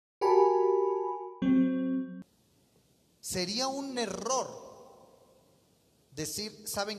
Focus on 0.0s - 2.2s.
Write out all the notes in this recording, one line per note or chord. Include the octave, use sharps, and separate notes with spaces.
F#4 G4 A#4 G#5 A5 B5
F#3 C4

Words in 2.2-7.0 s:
Sería un error decir, ¿saben